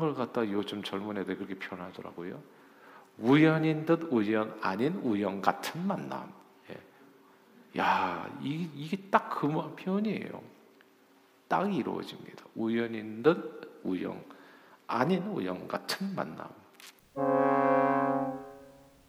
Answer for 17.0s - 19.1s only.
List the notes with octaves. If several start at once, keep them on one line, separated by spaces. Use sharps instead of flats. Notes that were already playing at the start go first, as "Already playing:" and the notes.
C#3 C4 C5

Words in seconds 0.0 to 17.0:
걸 갖다 요즘 젊은 애들 그렇게 표현하더라고요. 우연인 듯 우연 아닌 우연 같은 만남. 예. 야, 이, 이게 딱그 표현이에요. 딱 이루어집니다. 우연인 듯 우연 아닌 우연 같은 만남.